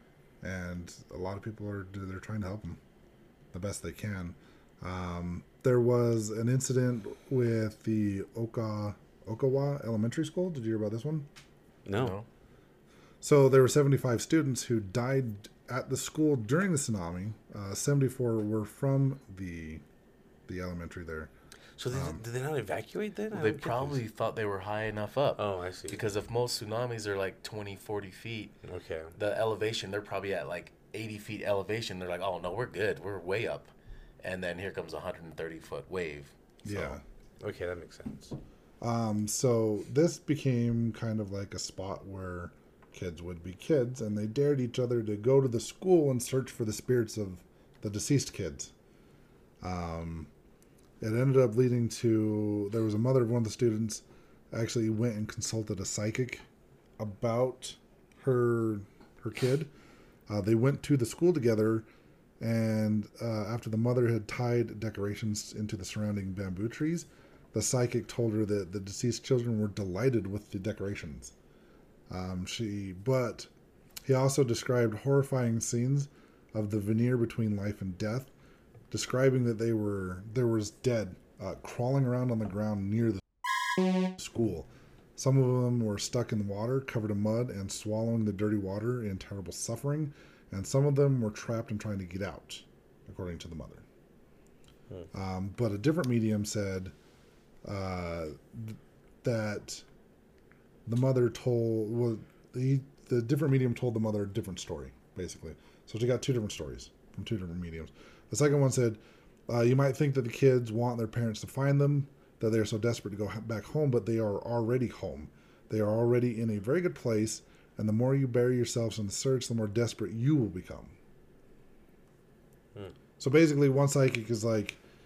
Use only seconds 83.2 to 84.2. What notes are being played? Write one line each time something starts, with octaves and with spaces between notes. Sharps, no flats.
B5 C6 G#6 A#6
F#3